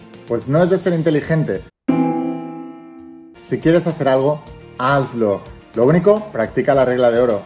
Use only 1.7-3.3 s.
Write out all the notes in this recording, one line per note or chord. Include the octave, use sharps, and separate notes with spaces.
E3 C4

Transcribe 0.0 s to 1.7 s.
Pues no es de ser inteligente.